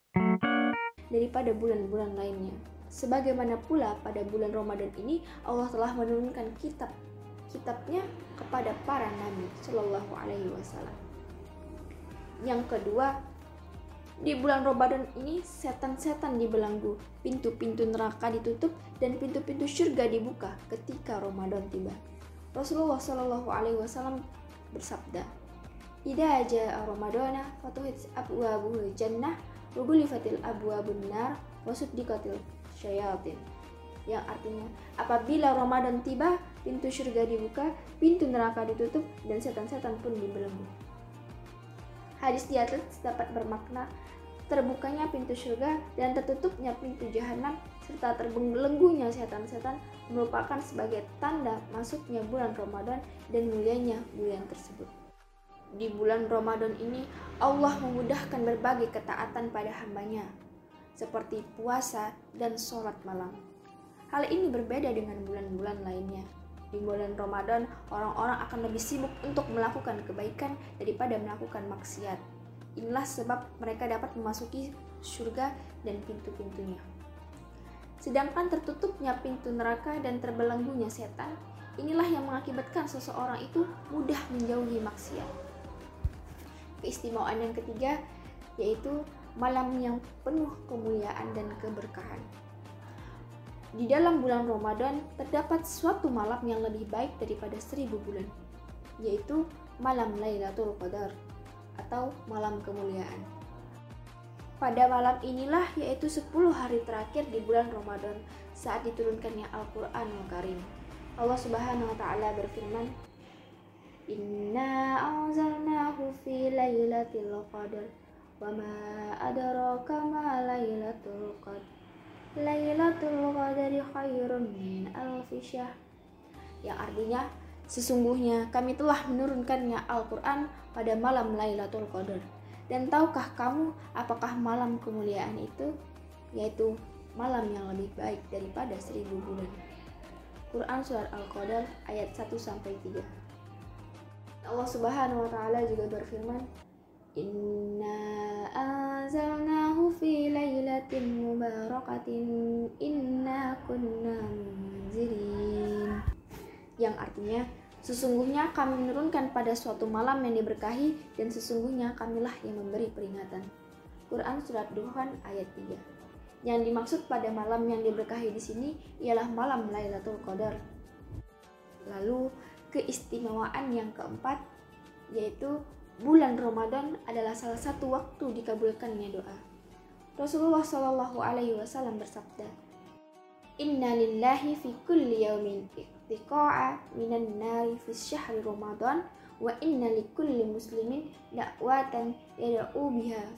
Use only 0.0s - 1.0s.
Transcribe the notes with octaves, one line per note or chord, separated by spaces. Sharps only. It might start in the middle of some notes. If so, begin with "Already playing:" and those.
F#3 A3
A#3 D4 C#5 F#5
A#4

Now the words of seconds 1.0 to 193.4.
daripada bulan-bulan lainnya. Sebagaimana pula pada bulan Ramadan ini Allah telah menurunkan kitab kitabnya kepada para nabi Shallallahu Alaihi Wasallam. Yang kedua, di bulan Ramadan ini setan-setan dibelenggu, pintu-pintu neraka ditutup dan pintu-pintu surga dibuka ketika Ramadan tiba. Rasulullah Shallallahu Alaihi Wasallam bersabda, Ida Ramadana fatuhit abwabul jannah wa gulifatil abwabun nar wa suddikatil syayatin. Yang artinya, apabila Ramadan tiba, pintu surga dibuka, pintu neraka ditutup, dan setan-setan pun dibelenggu. Hadis di atas dapat bermakna terbukanya pintu surga dan tertutupnya pintu jahanam serta terbelenggunya setan-setan merupakan sebagai tanda masuknya bulan Ramadan dan mulianya bulan tersebut di bulan Ramadan ini Allah memudahkan berbagai ketaatan pada hambanya, seperti puasa dan sholat malam. Hal ini berbeda dengan bulan-bulan lainnya. Di bulan Ramadan, orang-orang akan lebih sibuk untuk melakukan kebaikan daripada melakukan maksiat. Inilah sebab mereka dapat memasuki surga dan pintu-pintunya. Sedangkan tertutupnya pintu neraka dan terbelenggunya setan, inilah yang mengakibatkan seseorang itu mudah menjauhi maksiat. Keistimewaan yang ketiga yaitu malam yang penuh kemuliaan dan keberkahan. Di dalam bulan Ramadan terdapat suatu malam yang lebih baik daripada seribu bulan, yaitu malam Lailatul Qadar atau malam kemuliaan. Pada malam inilah yaitu 10 hari terakhir di bulan Ramadan saat diturunkannya Al-Qur'anul Karim. Allah Subhanahu wa taala berfirman, "Inna anzalnahu fi lailatul qadar wa ma adraka ma lailatul qadar." Lailatul Qadari khairun min syahr. Yang artinya, sesungguhnya kami telah menurunkannya Al-Quran pada malam Lailatul Qadar. Dan tahukah kamu apakah malam kemuliaan itu? Yaitu malam yang lebih baik daripada seribu bulan. Quran Surat Al-Qadar ayat 1 sampai 3. Allah Subhanahu wa taala juga berfirman, Inna anzalnahu fi lailatin mubarakatin inna kunna munzirin. Yang artinya sesungguhnya kami menurunkan pada suatu malam yang diberkahi dan sesungguhnya kamilah yang memberi peringatan. Quran surat Duhan ayat 3 yang dimaksud pada malam yang diberkahi di sini ialah malam Lailatul Qadar. Lalu keistimewaan yang keempat yaitu bulan Ramadan adalah salah satu waktu dikabulkannya doa. Rasulullah Shallallahu Alaihi Wasallam bersabda, Inna lillahi fi kulli yawmin iqtiqa'a minan nari fi syahri Ramadan wa inna li kulli muslimin da'watan yada'u biha